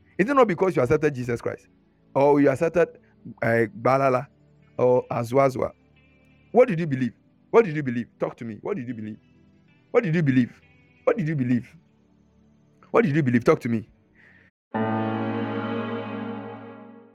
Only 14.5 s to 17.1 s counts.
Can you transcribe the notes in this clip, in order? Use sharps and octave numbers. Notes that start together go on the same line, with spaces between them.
A2 G#3 A#3 C#4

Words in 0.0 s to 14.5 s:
Is it not because you accepted Jesus Christ? Or you accepted uh, Balala or Azwazwa? What did you believe? What did you believe? Talk to me. What did you believe? What did you believe? What did you believe? What did you believe? Talk to me.